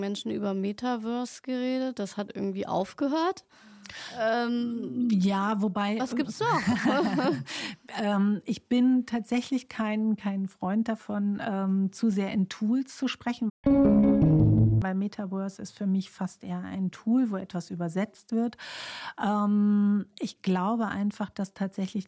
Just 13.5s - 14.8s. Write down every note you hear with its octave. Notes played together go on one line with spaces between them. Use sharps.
C#4
G#3
C#4
D#3
A2
A2